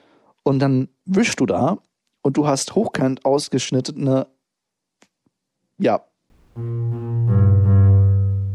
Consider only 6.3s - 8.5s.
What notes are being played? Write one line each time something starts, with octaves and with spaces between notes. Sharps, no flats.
A#2
A#2
G2
G2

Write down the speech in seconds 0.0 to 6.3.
Und dann wischst du da und du hast hochkant ausgeschnittene, ja,